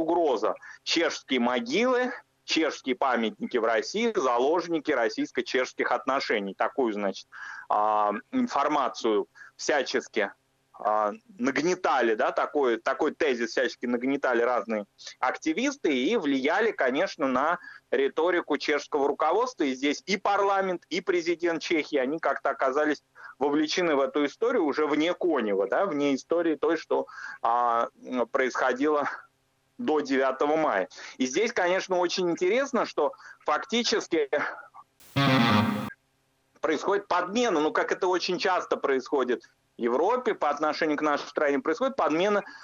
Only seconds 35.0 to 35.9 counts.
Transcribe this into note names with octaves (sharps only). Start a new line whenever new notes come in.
C#3
C3
A#2
G#2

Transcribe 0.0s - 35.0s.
угроза. Чешские могилы, чешские памятники в России, заложники российско-чешских отношений. Такую, значит, а, информацию всячески а, нагнетали, да, такой, такой тезис всячески нагнетали разные активисты и влияли, конечно, на риторику чешского руководства. И здесь и парламент, и президент Чехии, они как-то оказались вовлечены в эту историю уже вне Конева, да, вне истории той, что а, происходило до 9 мая. И здесь, конечно, очень интересно, что фактически